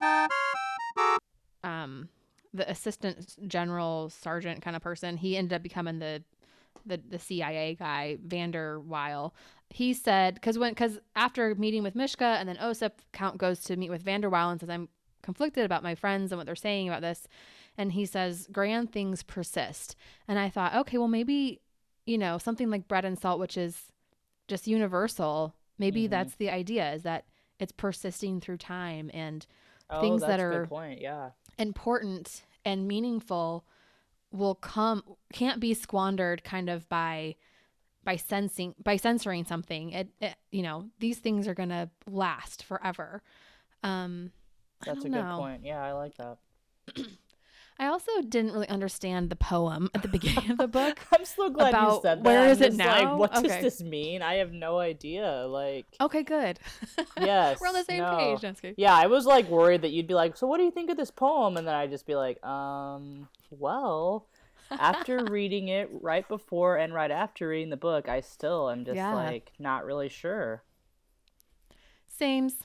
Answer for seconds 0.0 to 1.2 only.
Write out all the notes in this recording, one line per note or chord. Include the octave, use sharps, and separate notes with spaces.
D#4 G5 A5
C#5 C6 F6
G5 E6
A#5
F#4 G#4 A4 A#5 D6 E6